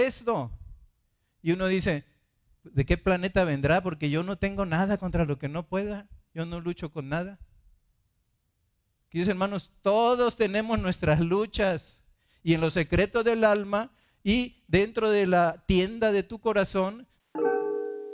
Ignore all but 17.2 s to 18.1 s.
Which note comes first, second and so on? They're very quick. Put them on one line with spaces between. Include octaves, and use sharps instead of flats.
D#4 A#4 G#4 C#4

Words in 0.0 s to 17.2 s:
esto. Y uno dice, ¿de qué planeta vendrá? Porque yo no tengo nada contra lo que no pueda. Yo no lucho con nada. Queridos hermanos, todos tenemos nuestras luchas y en los secretos del alma y dentro de la tienda de tu corazón,